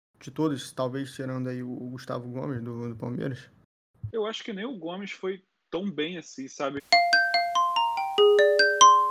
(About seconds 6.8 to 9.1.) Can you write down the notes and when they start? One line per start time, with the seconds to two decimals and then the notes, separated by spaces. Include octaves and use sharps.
6.92 F5
7.13 G6
7.34 F5
7.55 C6
7.76 A#5
7.97 G5
8.18 G#4
8.39 D5
8.59 G6
8.81 C6